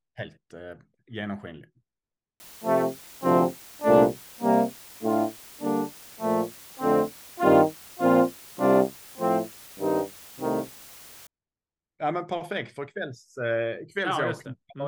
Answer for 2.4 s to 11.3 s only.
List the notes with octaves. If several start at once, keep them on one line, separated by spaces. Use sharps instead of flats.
C3 F3 A3
D2 C3 F3 C4
C2 A#2 A3 D4
C3 G3 A#3
A2 A3 D4 F4
D3 G3 A#3 D4
A#2 F3 A3
F2 D3 A3 C4
G2 D#3 G3 C4 F4
A#2 F3 C4 F4
C2 C3 G3 D4 F4
A2 F3 A3 C4
G2 D#3 G3 C4 D#4
C2 C3 D#3 A3